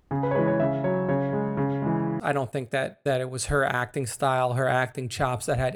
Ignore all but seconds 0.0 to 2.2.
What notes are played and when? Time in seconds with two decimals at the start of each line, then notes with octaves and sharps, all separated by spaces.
0.11 C#3 G#4
0.23 B4
0.31 C#5
0.35 E3 G#3 B4
0.47 C#5
0.60 C#3 E5
0.84 F#3 C#5
1.08 C#3 C#5
1.33 G#3
1.57 C#3
1.82 E3 G#3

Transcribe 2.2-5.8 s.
I don't think that that it was her acting style, her acting chops that had